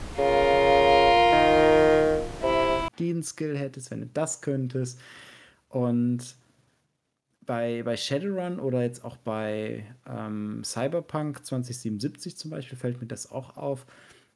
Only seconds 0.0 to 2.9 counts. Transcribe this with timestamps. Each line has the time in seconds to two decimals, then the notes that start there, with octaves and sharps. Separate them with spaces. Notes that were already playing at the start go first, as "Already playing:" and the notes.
0.18 C#3 F4 A#4
1.33 D#3
2.43 C3 E4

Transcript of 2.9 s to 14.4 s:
den Skill hättest, wenn du das könntest. Und bei, bei Shadowrun oder jetzt auch bei ähm, Cyberpunk 2077 zum Beispiel fällt mir das auch auf.